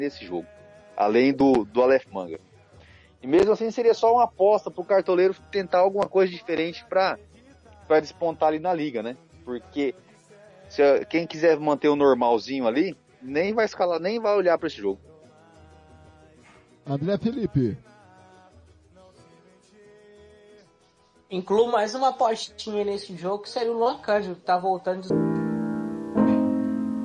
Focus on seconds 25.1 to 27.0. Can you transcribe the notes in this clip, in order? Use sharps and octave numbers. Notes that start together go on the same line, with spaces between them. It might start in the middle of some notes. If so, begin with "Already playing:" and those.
Already playing: E3 A3 D4 G4 A#4
A3 C4 D#4